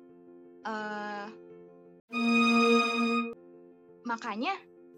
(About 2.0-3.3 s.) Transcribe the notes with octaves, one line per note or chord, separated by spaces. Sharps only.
A#3 D#6